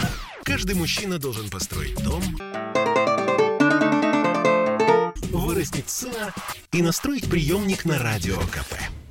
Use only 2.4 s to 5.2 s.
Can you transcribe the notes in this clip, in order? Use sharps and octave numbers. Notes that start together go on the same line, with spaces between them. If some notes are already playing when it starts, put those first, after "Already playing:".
Already playing: G3
A2
A2 C5
A#4
A2 C5
D5
G3 D5
C5
G3 A4
D3 D4
D#4
A3 D#4
D4
A3 D#4
D4
F3 C5
D5
A3 C5
A2
A4
F3 A#4